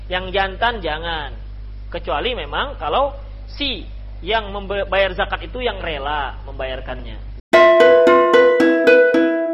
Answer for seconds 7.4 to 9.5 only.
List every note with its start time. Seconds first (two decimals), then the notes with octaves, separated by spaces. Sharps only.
7.53 F4 E5
7.80 B4
8.07 F4
8.33 B4
8.60 E4
8.87 B4
9.14 E4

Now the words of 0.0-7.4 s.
yang jantan jangan. Kecuali memang kalau si yang membayar zakat itu yang rela membayarkannya.